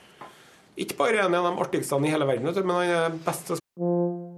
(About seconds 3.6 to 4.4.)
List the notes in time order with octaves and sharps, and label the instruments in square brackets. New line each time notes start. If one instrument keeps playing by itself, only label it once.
[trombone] F3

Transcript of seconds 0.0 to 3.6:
Ikke bare en av de artigste i hele verden, men han er best til å